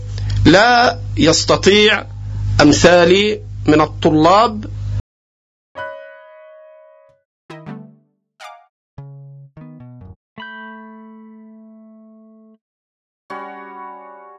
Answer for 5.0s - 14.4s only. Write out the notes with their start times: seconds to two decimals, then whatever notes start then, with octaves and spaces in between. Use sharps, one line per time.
5.75 C#5 D#5 B5 F#6
7.50 D#3 E4 D#5
7.66 D3 G3 A3 B3
8.40 D#5 F5 F#5 G#5 A#5 D6
8.98 C#3
9.57 D#3 B3
9.80 B2
10.01 D1 F#2
10.38 A3 B5 G6
13.30 G3 C#4 F#4 C#5